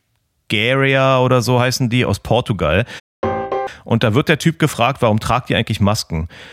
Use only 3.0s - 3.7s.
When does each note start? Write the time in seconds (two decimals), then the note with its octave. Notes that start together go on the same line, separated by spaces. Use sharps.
3.23 A1 G4 C5
3.52 G4 C5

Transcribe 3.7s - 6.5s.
Und da wird der Typ gefragt, warum tragt ihr eigentlich Masken?